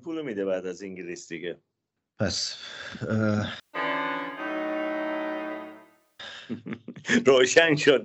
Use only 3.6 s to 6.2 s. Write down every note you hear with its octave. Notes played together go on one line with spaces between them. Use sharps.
D3 E3 F3 C#4 D4
A2 F#3 A3 D#4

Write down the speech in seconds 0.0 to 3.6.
پول میده بعد از انگلیس دیگه. پس